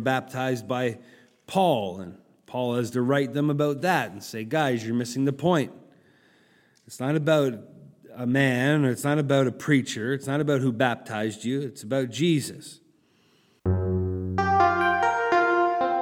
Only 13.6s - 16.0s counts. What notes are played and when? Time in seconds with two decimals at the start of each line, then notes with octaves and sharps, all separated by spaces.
13.66 F#2
14.38 G4
14.60 F4
14.81 G5
15.03 A#4
15.32 F4
15.81 C4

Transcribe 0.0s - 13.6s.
baptized by Paul. And Paul has to write them about that and say, guys, you're missing the point. It's not about a man, it's not about a preacher, it's not about who baptized you, it's about Jesus.